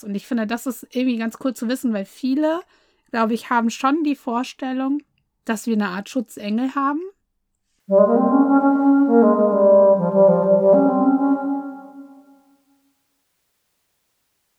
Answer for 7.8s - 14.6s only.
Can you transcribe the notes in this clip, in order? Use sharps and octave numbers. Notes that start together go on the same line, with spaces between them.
G3
G#3
A#3
C4
C#4
C#4
C#4
A#3
G#3
G#3
G3
F3
G3
F3
G3
G3
C#4
C4
C#4
C#4